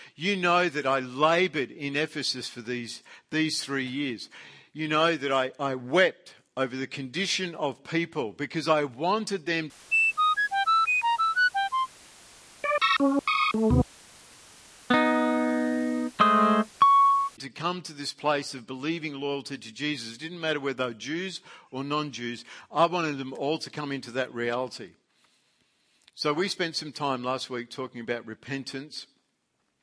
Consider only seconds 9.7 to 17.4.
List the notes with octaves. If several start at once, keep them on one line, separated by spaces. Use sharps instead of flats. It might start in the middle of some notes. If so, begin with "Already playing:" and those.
E7
D#6
G#6
G5
E6
D#7
A#5
E6
F#6
G5
C6
D5
C#6 E6 A#6
C#4
C#6 D#6
A3
D#2 C3 B3
B3 D#4
G#3 A3 C5 D#6
C#6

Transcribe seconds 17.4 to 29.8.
to come to this place of believing loyalty to Jesus. It didn't matter whether they were Jews or non-Jews. I wanted them all to come into that reality. So we spent some time last week talking about repentance